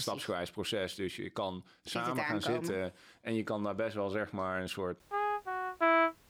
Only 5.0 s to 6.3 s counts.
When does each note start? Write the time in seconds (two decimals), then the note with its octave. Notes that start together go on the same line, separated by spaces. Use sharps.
5.12 G#4
5.47 F#4
5.81 E4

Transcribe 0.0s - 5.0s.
stapsgewijs proces. Dus je kan samen gaan aankomen. zitten. En je kan daar best wel zeg maar een soort...